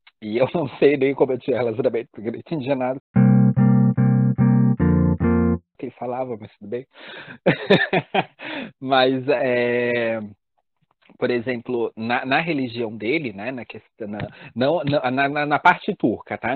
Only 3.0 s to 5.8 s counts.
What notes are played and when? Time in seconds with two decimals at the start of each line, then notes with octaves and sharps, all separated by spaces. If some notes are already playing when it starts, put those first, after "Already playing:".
3.16 C3 G3 A#3
3.57 C3 G3 A#3
3.97 C3 G3 A#3
4.38 C3 G3 A#3
4.80 F2 D3 F3 A#3
5.20 F2 D3 F3 A#3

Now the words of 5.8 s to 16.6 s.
que ele falava, mas tudo bem. mas, é, por exemplo, na, na, religião dele, né, na, questão, na, não, na, na, parte turca, tá?